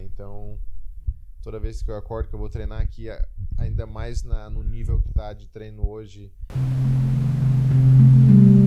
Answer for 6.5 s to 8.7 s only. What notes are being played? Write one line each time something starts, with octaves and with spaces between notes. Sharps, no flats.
C3
A3
D#3
C3
C3
A3
G3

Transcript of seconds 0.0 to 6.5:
Então, toda vez que eu acordo, que eu vou treinar aqui, ainda mais na, no nível que tá de treino hoje,